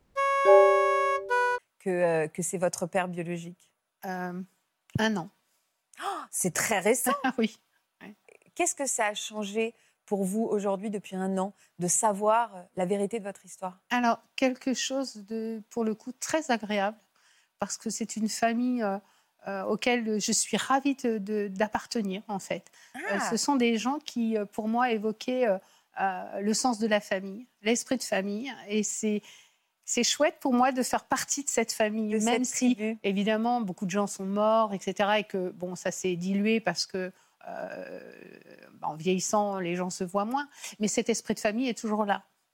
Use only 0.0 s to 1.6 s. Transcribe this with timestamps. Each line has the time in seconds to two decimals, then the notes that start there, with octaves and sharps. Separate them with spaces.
0.17 C#5
0.45 G4 D5 G#5
1.30 B4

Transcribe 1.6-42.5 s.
que, euh, que c'est votre père biologique? Euh, un an. C'est très récent. Ah oui. Qu'est-ce que ça a changé pour vous aujourd'hui, depuis un an, de savoir euh, la vérité de votre histoire? Alors, quelque chose de, pour le coup, très agréable, parce que c'est une famille euh, euh, auquel je suis ravie d'appartenir, en fait. Euh, Ah. ce sont des gens qui, pour moi, évoquaient le sens de la famille, l'esprit de famille, et c'est c'est chouette pour moi de faire partie de cette famille, De même cette si, tribu. évidemment, beaucoup de gens sont morts, etc., et que, bon, ça s'est dilué parce que, euh, bah, en vieillissant, les gens se voient moins, mais cet esprit de famille est toujours là.